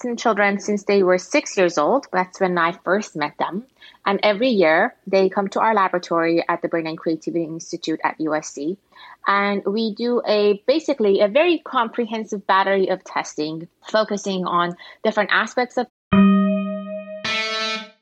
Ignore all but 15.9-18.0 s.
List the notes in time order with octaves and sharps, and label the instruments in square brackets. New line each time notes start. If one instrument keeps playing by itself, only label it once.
[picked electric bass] G3 [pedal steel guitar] D#5
[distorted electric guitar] A3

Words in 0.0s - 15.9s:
and children since they were six years old. That's when I first met them. And every year they come to our laboratory at the Brain and Creativity Institute at USC. And we do a basically a very comprehensive battery of testing, focusing on different aspects of